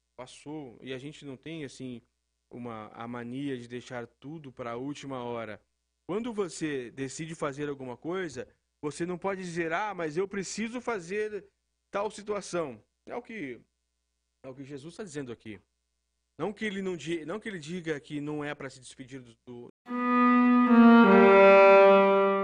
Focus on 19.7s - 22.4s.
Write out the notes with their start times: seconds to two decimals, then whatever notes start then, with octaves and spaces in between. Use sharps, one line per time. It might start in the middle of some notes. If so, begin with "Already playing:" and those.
19.91 B3
20.70 A#3
21.08 G3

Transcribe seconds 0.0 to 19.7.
passou, e a gente não tem assim uma a mania de deixar tudo para a última hora. Quando você decide fazer alguma coisa, você não pode dizer: "Ah, mas eu preciso fazer tal situação". É o que é o que Jesus está dizendo aqui. Não que ele não, não que ele diga que não é para se despedir do,